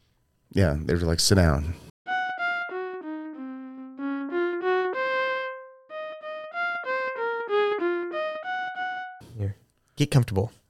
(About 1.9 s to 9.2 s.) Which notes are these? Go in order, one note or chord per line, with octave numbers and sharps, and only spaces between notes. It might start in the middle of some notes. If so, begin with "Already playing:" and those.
F#5
F5
F#4
D#4
C4
C#4
F4
F#4
C5
D#5
D#5
F5
C5
A#4
G#4
F4
D#5
F#5
F#5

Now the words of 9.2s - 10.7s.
Here, get comfortable.